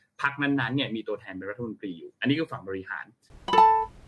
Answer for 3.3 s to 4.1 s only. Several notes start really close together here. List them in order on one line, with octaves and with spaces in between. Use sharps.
B5 A4 A5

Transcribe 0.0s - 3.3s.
พักนั้นๆเนี่ยมีตัวแทนเป็นรัฐมนตรีอยู่ อันนี้คือฝั่งบริหาร